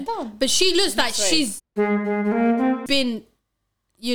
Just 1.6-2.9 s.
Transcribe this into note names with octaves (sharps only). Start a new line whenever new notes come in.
G#3
G#3
G#3
A#3
C4